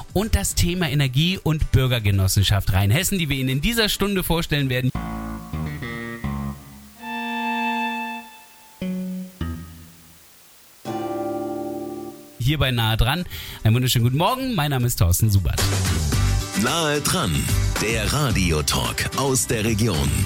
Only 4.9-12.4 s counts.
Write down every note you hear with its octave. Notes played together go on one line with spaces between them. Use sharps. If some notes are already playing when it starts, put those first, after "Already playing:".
A1
D#2
D3
A#2
C#2
A#3 A5
F#3
E2
D2 A2 D4 F4 G4 D5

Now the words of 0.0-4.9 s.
und das Thema Energie und Bürgergenossenschaft Rheinhessen, die wir Ihnen in dieser Stunde vorstellen werden,